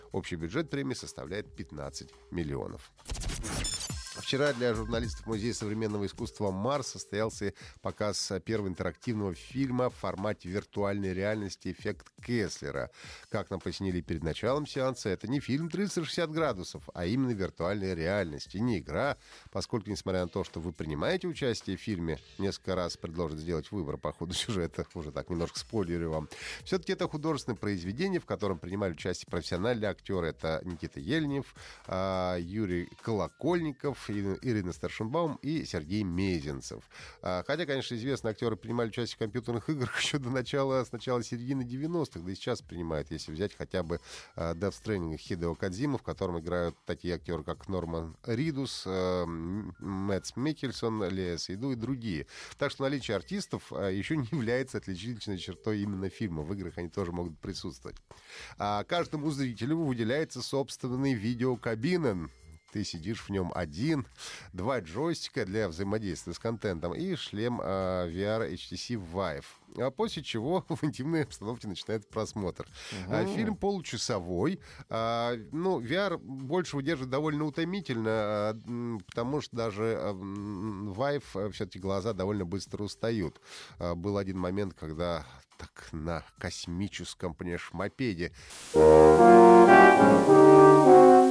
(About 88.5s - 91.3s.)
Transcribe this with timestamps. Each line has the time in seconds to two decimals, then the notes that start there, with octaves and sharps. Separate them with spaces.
88.75 D#2 A#4
89.18 F#3 A#3 F4
89.67 A#2 G3 C#4 E4 F#4 G4
89.97 A#1 G#2 G3 C#4
90.27 D3 D#4 G4
90.85 C4 F#4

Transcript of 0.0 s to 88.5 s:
Общий бюджет премии составляет 15 миллионов. Вчера для журналистов Музея современного искусства «Марс» состоялся показ первого интерактивного фильма в формате виртуальной реальности «Эффект Кеслера». Как нам пояснили перед началом сеанса, это не фильм 360 градусов, а именно виртуальная реальность. И не игра, поскольку, несмотря на то, что вы принимаете участие в фильме, несколько раз предложат сделать выбор по ходу сюжета, уже так немножко спойлерю вам, все-таки это художественное произведение, в котором принимали участие профессиональные актеры. Это Никита Ельнев, а, Юрий Колокольников, Ирина Старшенбаум и Сергей Мезенцев. А, хотя, конечно, известные актеры принимали участие в компьютерных играх еще до начала, с начала середины 90-х, да и сейчас принимают, если взять хотя бы uh, Death Stranding Хидео Кадзима, в котором играют такие актеры, как Норман Ридус, uh, Мэтс Микельсон, Лея Сейду и другие. Так что наличие артистов еще не является отличительной чертой именно фильма. В играх они тоже могут присутствовать. А каждому зрителю выделяется собственный видеокабинен, ты сидишь в нем один, два джойстика для взаимодействия с контентом и шлем э, VR HTC Vive. А после чего в интимной обстановке начинает просмотр. Угу. А, фильм получасовой. А, ну, VR больше выдерживает довольно утомительно, а, потому что даже а, Vive а, все-таки глаза довольно быстро устают. А, был один момент, когда так на космическом, понимаешь, мопеде